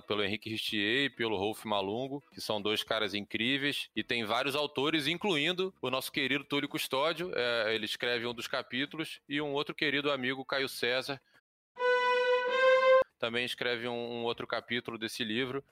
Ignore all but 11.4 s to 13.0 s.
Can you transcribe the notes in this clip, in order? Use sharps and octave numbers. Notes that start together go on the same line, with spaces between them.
B4
C5